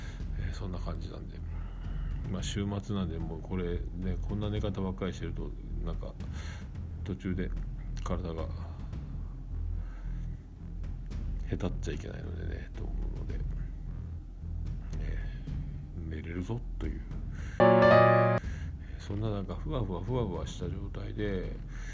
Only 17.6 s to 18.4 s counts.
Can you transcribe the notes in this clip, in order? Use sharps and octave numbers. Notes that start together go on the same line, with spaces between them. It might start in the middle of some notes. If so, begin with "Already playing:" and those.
Already playing: A#2 F#3 C#5 D5
D5
A#2 D#5